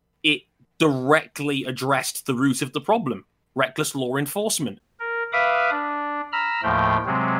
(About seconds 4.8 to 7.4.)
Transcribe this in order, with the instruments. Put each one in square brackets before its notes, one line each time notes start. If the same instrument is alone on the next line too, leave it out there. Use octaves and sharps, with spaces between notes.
[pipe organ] A#4
B4 E5 F5 B5 D6 D#6
D4
A#5 B5 E6 F6
D#2 A2 F3 A3 G5
C3 F#3 G#3 C4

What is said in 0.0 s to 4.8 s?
it directly addressed the root of the problem reckless law enforcement.